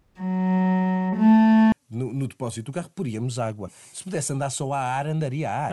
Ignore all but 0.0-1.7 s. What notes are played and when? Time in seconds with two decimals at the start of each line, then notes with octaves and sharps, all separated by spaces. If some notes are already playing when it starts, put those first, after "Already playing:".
0.20 F#3
1.16 A3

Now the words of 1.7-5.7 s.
no, no depósito do carro, poríamos água. Se pudesse andar só a ar, andaria a ar.